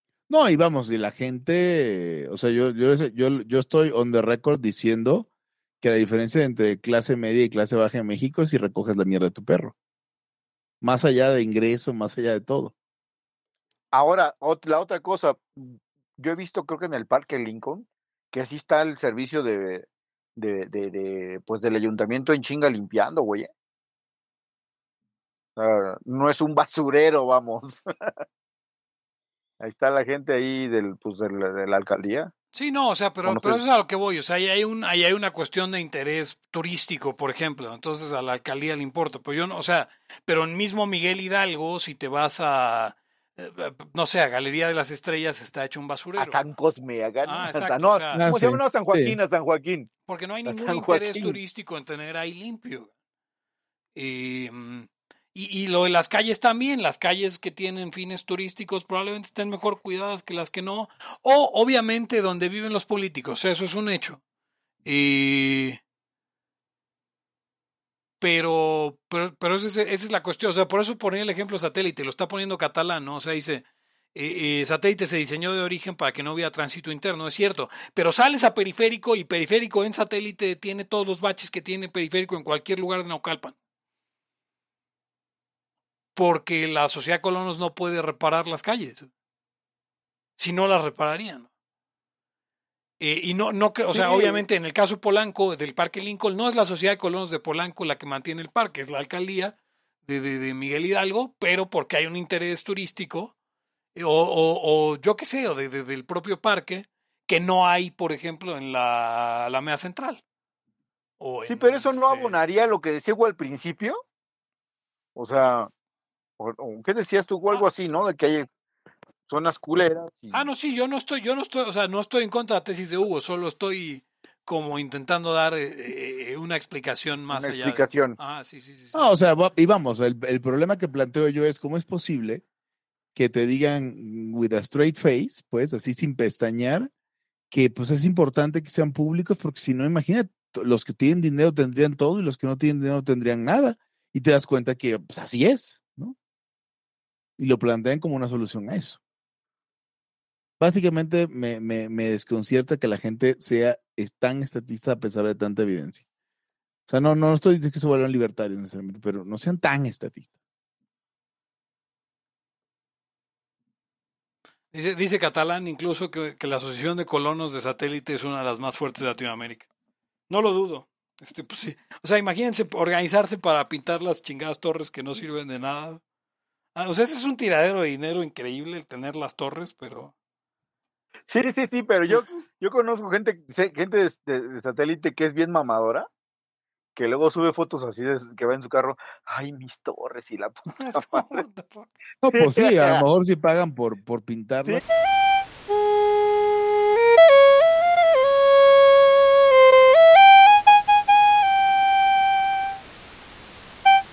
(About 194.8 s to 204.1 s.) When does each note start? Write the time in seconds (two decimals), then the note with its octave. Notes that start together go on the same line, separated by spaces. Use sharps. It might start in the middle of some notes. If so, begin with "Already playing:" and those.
194.90 E5
195.05 G5
195.69 G#4
196.96 A#4
197.17 E5
197.29 C#5
197.61 E5
197.82 F5
197.96 F5
198.03 E5
198.15 C5
198.24 C#5
199.51 C5
199.72 C5
199.94 E5
200.16 G5
200.47 G#5
200.67 G#5
200.88 G#5
201.08 G#5
201.42 G5
203.86 G5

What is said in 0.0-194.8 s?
No, y vamos, y la gente, o sea, yo, yo, yo, yo estoy on the record diciendo que la diferencia entre clase media y clase baja en México es si recoges la mierda de tu perro. Más allá de ingreso, más allá de todo. Ahora, la otra cosa, yo he visto, creo que en el Parque Lincoln, que así está el servicio de, de, de, de pues del ayuntamiento en chinga limpiando, güey. no es un basurero, vamos. Ahí está la gente ahí del, pues, de la alcaldía. Sí, no, o sea, pero, pero eso es a lo que voy. O sea, ahí hay, un, ahí hay una cuestión de interés turístico, por ejemplo. Entonces a la alcaldía le importa. Pero yo no, o sea, pero en mismo Miguel Hidalgo, si te vas a, eh, no sé, a Galería de las Estrellas, está hecho un basurero. A San Cosme, a ah, exacto, no, ¿Cómo se llama? San Joaquín, a San Joaquín. Porque no hay ningún interés turístico en tener ahí limpio. Y, mm, y, lo de las calles también, las calles que tienen fines turísticos probablemente estén mejor cuidadas que las que no. O obviamente donde viven los políticos, eso es un hecho. Pero, pero, pero esa, es, la cuestión. O sea, por eso ponía el ejemplo satélite, lo está poniendo catalán, ¿no? O sea, dice, eh, eh, satélite se diseñó de origen para que no hubiera tránsito interno, es cierto. Pero sales a periférico y periférico en satélite tiene todos los baches que tiene periférico en cualquier lugar de Naucalpan porque la sociedad de colonos no puede reparar las calles. Si no las repararían. Eh, y no, no o sea, obviamente en el caso Polanco, del Parque Lincoln, no es la sociedad de colonos de Polanco la que mantiene el parque, es la alcaldía de, de, Miguel Hidalgo, pero porque hay un interés turístico, eh, o, o, yo qué sé, o de, del propio parque, que no hay, por ejemplo, en la Alameda Central. sí, pero eso no este abonaría lo que decía al principio. O sea, ¿Qué decías tú? O algo ah. así, ¿no? De que hay zonas culeras. Ah, no, sí, yo no estoy, yo no estoy, o sea, no estoy en contra de la tesis de Hugo, solo estoy como intentando dar eh, eh, una explicación más una explicación. Ah, sí, sí, sí. o sea, y vamos, el, el, problema que planteo yo es cómo es posible que te digan with a straight face, pues así sin pestañear, que pues es importante que sean públicos porque si no, imagínate, los que tienen dinero tendrían todo y los que no tienen dinero tendrían nada Y te das cuenta que pues, así es, ¿no? Y lo plantean como una solución a eso. Básicamente me, me, desconcierta que la gente sea tan estatista a pesar de tanta evidencia. O sea, no, no estoy diciendo que se vuelvan libertarios necesariamente, pero no sean tan estatistas. Dice, dice Catalán incluso que, la Asociación de Colonos de Satélite es una de las más fuertes de Latinoamérica. No lo dudo. Este, pues sí. O sea, imagínense organizarse para pintar las chingadas torres que no sirven de nada. Ah, o sea, ese es un tiradero de dinero increíble el tener las torres, pero. Sí, sí, sí, pero yo, yo conozco gente, gente de satélite que es bien mamadora que luego sube fotos así de que va en su carro, ay, mis torres y la puta No, pues sí, a lo mejor sí pagan por, por pintarlas.